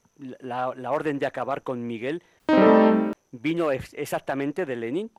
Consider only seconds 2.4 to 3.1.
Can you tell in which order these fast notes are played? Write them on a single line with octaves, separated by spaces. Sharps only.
D#4 C4 G3 A4 A3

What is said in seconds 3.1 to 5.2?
vino exactamente de Lenin